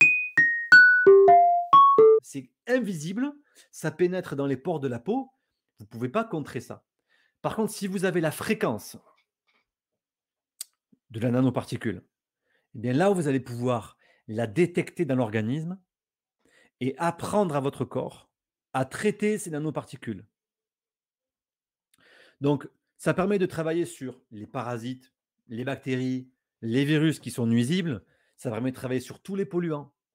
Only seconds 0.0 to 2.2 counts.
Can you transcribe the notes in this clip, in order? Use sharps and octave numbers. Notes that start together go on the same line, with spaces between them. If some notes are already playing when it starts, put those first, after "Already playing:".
D#7
A#6
F#6
G4
F5
C#6
A4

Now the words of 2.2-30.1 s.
C'est invisible, ça pénètre dans les pores de la peau, vous ne pouvez pas contrer ça. Par contre, si vous avez la fréquence de la nanoparticule, eh bien là où vous allez pouvoir la détecter dans l'organisme et apprendre à votre corps à traiter ces nanoparticules. Donc, ça permet de travailler sur les parasites, les bactéries, les virus qui sont nuisibles. Ça permet de travailler sur tous les polluants,